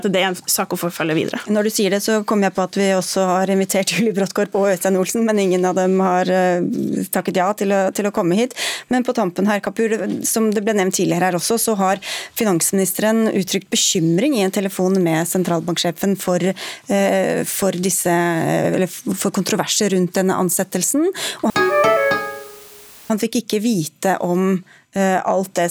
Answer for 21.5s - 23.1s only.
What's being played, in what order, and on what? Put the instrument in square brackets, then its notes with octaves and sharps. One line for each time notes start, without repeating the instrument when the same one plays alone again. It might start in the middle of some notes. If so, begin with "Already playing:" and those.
[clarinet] F#4 [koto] G#4
[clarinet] D5
[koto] A4 [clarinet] E5
[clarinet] C#5
[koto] G#4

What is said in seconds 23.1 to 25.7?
han fikk ikke vite om uh, alt det